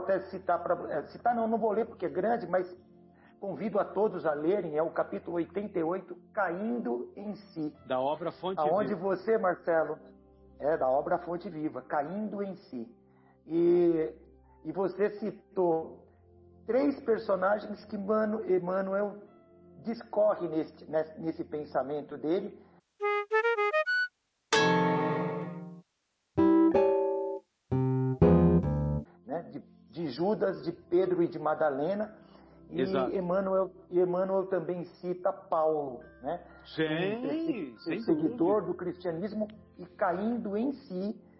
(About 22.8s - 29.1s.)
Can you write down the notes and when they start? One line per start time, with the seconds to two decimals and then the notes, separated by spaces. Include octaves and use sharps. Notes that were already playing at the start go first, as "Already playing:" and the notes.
23.01 G#4
23.31 A4
23.43 A#4
23.56 G#4
23.72 D#5
23.86 F#6
24.53 C3 D#3 F3 A4 C#5 G#5
26.38 G3 E4
26.74 G4 C#5 D5 G#5 A5
27.72 C3
28.22 E2 F3 G#3 B3 G#4
28.63 D2